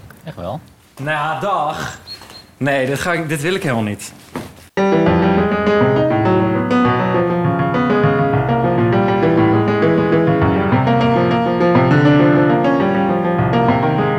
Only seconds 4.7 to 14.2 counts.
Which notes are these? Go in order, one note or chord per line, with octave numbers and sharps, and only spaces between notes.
G3
E3
F2
G3
G#3
G#3
G#3
C3
D#4
A2
F#3
F#3
B3
B3
B2
F#3
F3
F3
C#3
C#3
B3
G#3
C#3
C#3
C2
A#3
F3
A#2
G3
G3
E3
A2
G#3
G#3
E3
G#3
E3
C#3
F#2
G3
C3
A#3
A#3
F3
A#3
F3
F3
C3
D3
D4
F3
F3
A#3
C#4
G3
G3
F3
F3
C2
A#3
C3
D#3
G#3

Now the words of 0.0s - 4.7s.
Echt wel. Nou ja, dag. Nee, dit, ga ik, dit wil ik helemaal niet.